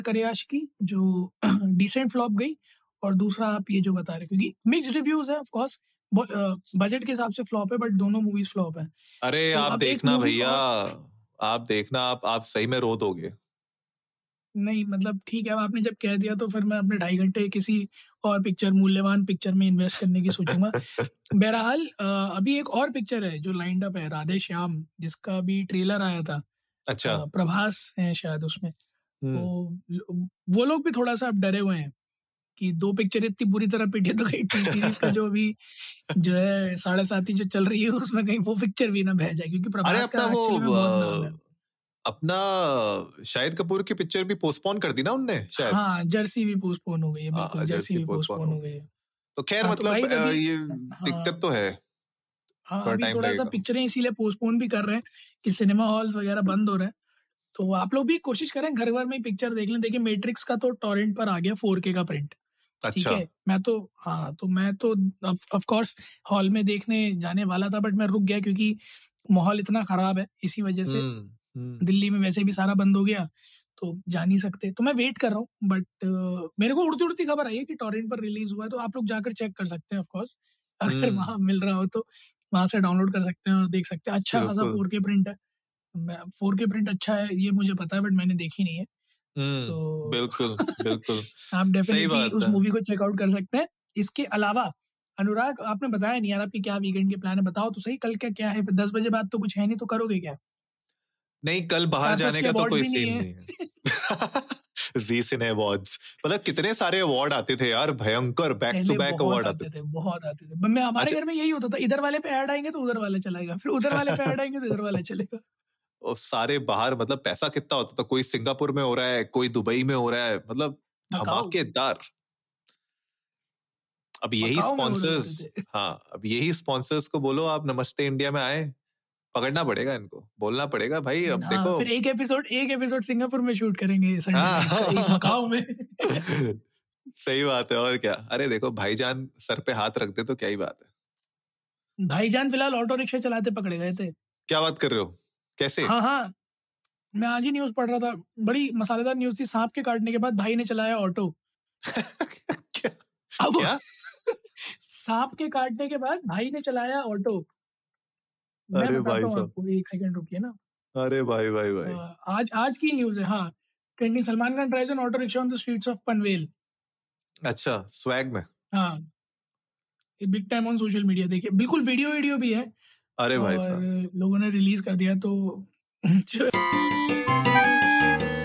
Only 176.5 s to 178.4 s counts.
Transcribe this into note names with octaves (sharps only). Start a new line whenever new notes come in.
F3 B5
D4
D4
B3
C3 C6
B3 B5
G5
D4 G#5
D4
D#2
B3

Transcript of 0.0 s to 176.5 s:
करियाश की जो डिसेंट फ्लॉप गई और दूसरा आप ये जो बता रहे क्योंकि मिक्स रिव्यूज़ है ऑफ़ कोर्स बजट के हिसाब से फ्लॉप है बट दोनों मूवीज़ फ्लॉप है। अरे तो आप देखना भैया आप देखना आप आप सही में रो दोगे। नहीं मतलब ठीक है आपने जब कह दिया तो फिर मैं अपने ढाई घंटे किसी और पिक्चर मूल्यवान पिक्चर में इन्वेस्ट करने की सोचूँगा। बहरहाल अभी एक और पिक्चर है जो लाइंड अप है राधे श्याम जिसका भी ट्रेलर आया था। अच्छा। प्रभास है शायद उसमें। तो वो लोग भी थोड़ा सा अब डरे हुए हैं कि दो पिक्चर इतनी बुरी तरह पिटे तो कहीं टी सीरीज़ का जो अभी जो है साढ़े ही जो चल रही है उसमें कहीं वो पिक्चर भी ना बह जाए क्योंकि प्रभास का वो अपना शाहिद कपूर की पिक्चर भी पोस्टपोन कर दी ना उनने शायद? हाँ जर्सी भी पोस्टपोन हो गई है बिल्कुल हाँ, जर्सी भी पोस्टपोन हो गई। है। तो खैर हाँ, तो मतलब तो ये हाँ, दिक्कत तो है। हाँ अभी थोड़ा सा पिक्चरें इसीलिए पोस्टपोन भी कर रहे हैं कि सिनेमा हॉल्स वगैरह बंद हो रहे हैं। तो आप लोग भी कोशिश करें घर घर में पिक्चर देख लें। देखिए मैट्रिक्स का तो टॉरेंट पर आ गया फोर के प्रिंट ठीक अच्छा। है मैं तो हाँ तो मैं तो ऑफ़ कोर्स हॉल में देखने जाने वाला था बट मैं रुक गया क्योंकि माहौल इतना खराब है इसी वजह से हम्म। दिल्ली में वैसे भी सारा बंद हो गया तो जा नहीं सकते। तो मैं वेट कर रहा हूँ बट uh, मेरे को उड़ती उड़ती खबर आई है कि टॉरेंट पर रिलीज़ हुआ है तो आप लोग जाकर चेक कर सकते हैं ऑफकोर्स अगर हम्म। वहाँ मिल रहा हो तो वहाँ से डाउनलोड कर सकते हैं और देख सकते हैं। अच्छा खासा फोर के प्रिंट है। फोर के प्रिंट अच्छा है ये मुझे पता है बट मैंने देखी नहीं है। हम्म, तो बिल्कुल बिल्कुल। आप डेफिनेटली उस मूवी को चेकआउट कर सकते हैं। इसके अलावा अनुराग आपने बताया नहीं यार आपके क्या वीकेंड के प्लान है बताओ तो सही कल क्या क्या है? दस बजे बाद तो कुछ है नहीं तो करोगे क्या? नहीं कल बाहर जाने का तो कोई सीन नहीं है। जी सिने अवार्ड्स मतलब कितने सारे अवार्ड आते थे यार भयंकर बैक टू बैक अवार्ड आते थे बहुत आते थे। मैं हमारे अच्छा। घर में यही होता था इधर वाले पे ऐड आएँगे तो उधर वाले चलेगा फिर उधर वाले पे ऐड आएँगे तो इधर वाले चलेगा। और सारे बाहर मतलब पैसा कितना होता था कोई सिंगापुर में हो रहा है कोई दुबई में हो रहा है मतलब धमाकेदार। अब यही स्पॉन्सर्स हाँ अब यही स्पॉन्सर्स को बोलो आप नमस्ते इंडिया में आए। पकड़ना पड़ेगा इनको बोलना पड़ेगा भाई अब देखो। फिर एक एपिसोड एक एपिसोड सिंगापुर में शूट करेंगे हाँ, में। सही बात है और क्या? अरे देखो भाईजान सर पे हाथ रख दे तो क्या ही बात है। भाईजान फ़िलहाल ऑटो रिक्शा चलाते पकड़े गए थे। क्या बात कर रहे हो? कैसे? हाँ हाँ। मैं आज ही न्यूज़ पढ़ रहा था बड़ी मसालेदार न्यूज़ थी सांप के काटने के बाद भाई ने चलाया ऑटो। क्या? सांप के काटने के बाद भाई ने चलाया ऑटो। अरे भाई साहब। एक सेकंड रुकिए ना। अरे भाई भाई भाई। आज आज की न्यूज़ है हाँ। Trending Salman Khan drives an auto rickshaw on the streets of Panvel. अच्छा स्वैग में। हाँ। Big time on social media देखिए बिल्कुल वीडियो वीडियो भी है अरे भाई साहब। लोगों ने रिलीज़ कर दिया तो जो